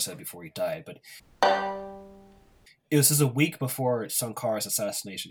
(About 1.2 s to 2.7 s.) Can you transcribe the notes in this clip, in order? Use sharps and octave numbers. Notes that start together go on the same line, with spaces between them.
G3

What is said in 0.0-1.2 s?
said before he died. But